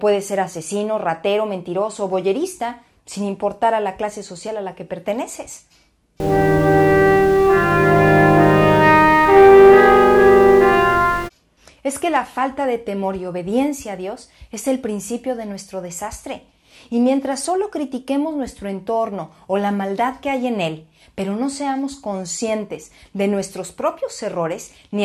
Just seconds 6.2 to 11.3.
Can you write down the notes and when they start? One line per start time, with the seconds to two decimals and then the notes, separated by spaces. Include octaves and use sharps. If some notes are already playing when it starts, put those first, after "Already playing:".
Already playing: G2 D#3 G3
6.31 G4
6.60 G4
7.49 G#2 D#3 G3 F4
7.95 F4
8.39 D#4
9.28 B2 G3 G4
9.73 G#4
10.17 G4
10.61 F4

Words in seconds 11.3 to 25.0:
Es que la falta de temor y obediencia a Dios es el principio de nuestro desastre. Y mientras solo critiquemos nuestro entorno o la maldad que hay en él, pero no seamos conscientes de nuestros propios errores, ni